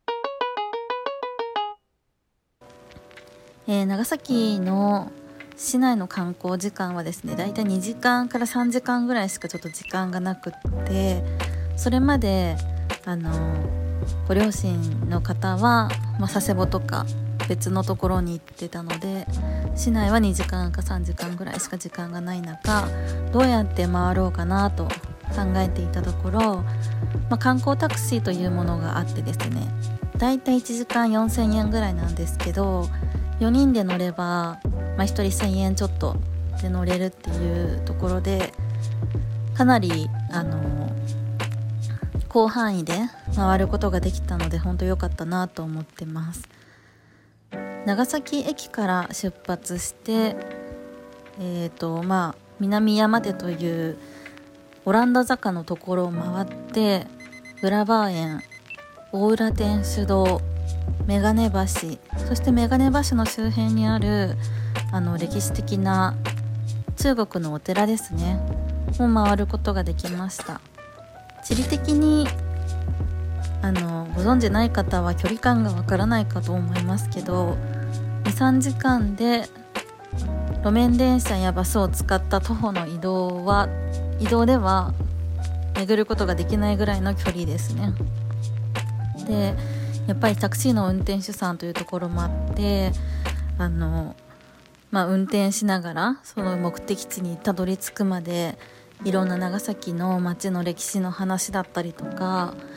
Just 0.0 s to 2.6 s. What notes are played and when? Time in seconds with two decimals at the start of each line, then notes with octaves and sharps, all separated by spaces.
0.08 A#4
0.24 C#5
0.41 B4
0.57 G#4
0.73 A#4
0.90 B4
1.06 C#5
1.23 B4
1.39 A#4
1.56 G#4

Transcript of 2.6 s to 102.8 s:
えー、長崎の 市内の観光時間はですねだいたい2時間から3時間ぐらいしかちょっと時間がなくっ てそれまであのご両親の方は、ま、佐世保とか別のところに行ってたので 市内は2時間か3時間ぐらいしか時間がない中 どうやって回ろうかなと考えていたところ、まあ、観光タクシーというものがあってですね だいたい1時間4000円ぐらいなんですけど 4人で乗れば、まあ、1人1000円ちょっと で乗れるっていうところでかなりあの広範囲で回ることができたので本当良かったなと思ってます。長崎駅から出発してえーとまあ、南山手というオランダ坂のところを回って浦バー園大浦天主堂眼鏡橋そして眼鏡橋の周辺にあるあの歴史的な中国のお寺ですね。を回ることができました。地理的にあのご存じない方は距離感がわからないかと思いますけど 23時間で 路面電車やバスを使った徒歩の移動は移動では巡ることができないぐらいの距離ですね。でやっぱりタクシーの運転手さんというところもあってあのまあ運転しながらその目的地にたどり着くまでいろんな長崎の街の歴史の話だったりとか